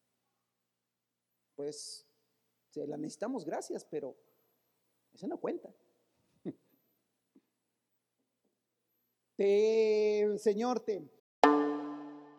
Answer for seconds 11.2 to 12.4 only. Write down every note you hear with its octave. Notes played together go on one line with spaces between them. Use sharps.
D3